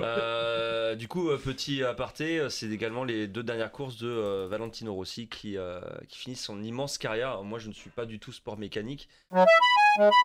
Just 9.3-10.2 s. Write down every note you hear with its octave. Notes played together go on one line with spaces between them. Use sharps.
F#3
E5
B5
G#5
G#3
B5